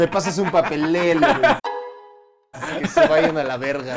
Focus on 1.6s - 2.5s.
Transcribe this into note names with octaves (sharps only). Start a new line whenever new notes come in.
G#4 B4 A#5